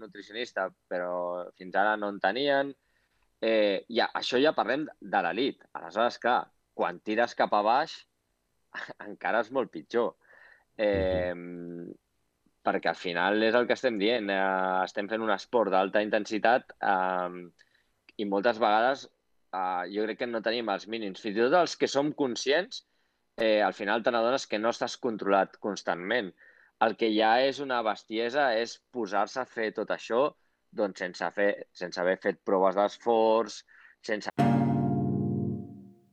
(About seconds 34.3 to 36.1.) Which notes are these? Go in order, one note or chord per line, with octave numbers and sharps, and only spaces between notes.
G2 A#2 C#3